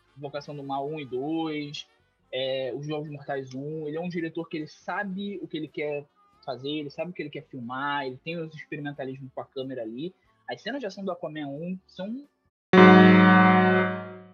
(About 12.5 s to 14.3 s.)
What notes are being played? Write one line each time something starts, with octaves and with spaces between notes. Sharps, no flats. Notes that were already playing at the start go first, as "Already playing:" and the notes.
G#2 F#3